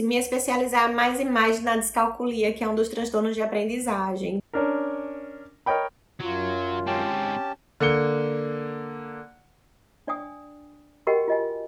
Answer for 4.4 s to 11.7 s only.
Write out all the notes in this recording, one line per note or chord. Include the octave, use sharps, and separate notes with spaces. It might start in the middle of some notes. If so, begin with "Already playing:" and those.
C#4 D4 A#4
A#4 C#5 D#5 G5 B5
F#2 F#3 F4
G#2 C4 C#4 G4 A5
D3 A#3 C#7 G7
D4 D5 G5 G#5 D#6
F#4 G4 A#4 D#5 F#5 G5
F4 D#5 G#5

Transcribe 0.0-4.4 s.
me especializar mais e mais na descalculia, que é um dos transtornos de aprendizagem,